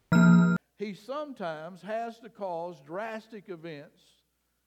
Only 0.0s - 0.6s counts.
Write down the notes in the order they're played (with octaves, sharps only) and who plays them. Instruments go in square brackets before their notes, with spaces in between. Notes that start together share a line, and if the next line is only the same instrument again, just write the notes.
[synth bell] F3 A#3 F6